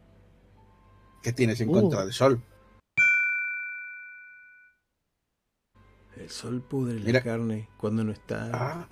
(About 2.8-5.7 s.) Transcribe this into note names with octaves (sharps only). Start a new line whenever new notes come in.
F#6 D7